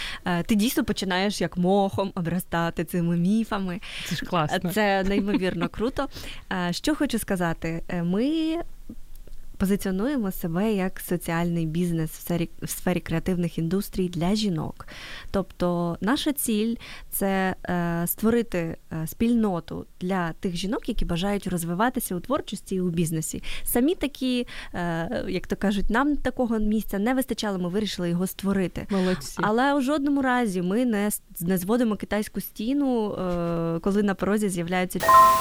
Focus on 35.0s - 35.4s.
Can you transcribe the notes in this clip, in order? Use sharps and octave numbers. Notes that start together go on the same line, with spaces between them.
E5
C6
E6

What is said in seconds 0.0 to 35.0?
е, ти дійсно починаєш як мохом обростати цими міфами. Це ж класно. Це неймовірно круто. Що хочу сказати, ми позиціонуємо себе як соціальний бізнес в сфері, в сфері креативних індустрій для жінок. Тобто, наша ціль це е, створити е, спільноту для тих жінок, які бажають розвиватися у творчості і у бізнесі. Самі такі, е, як то кажуть, нам такого місця не вистачало, ми вирішили його створити. Молодці. Але у жодному разі ми не не зводимо китайську стіну, е, коли на порозі з'являються